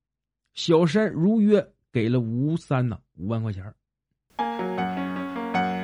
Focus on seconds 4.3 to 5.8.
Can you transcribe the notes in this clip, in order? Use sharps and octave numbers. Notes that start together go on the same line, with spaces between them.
A#3 G#5
F#3
F#2 F#5
C#4
C#4
A#3
F#2 F#5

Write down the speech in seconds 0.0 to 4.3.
小山如约给了吴三呐五万块钱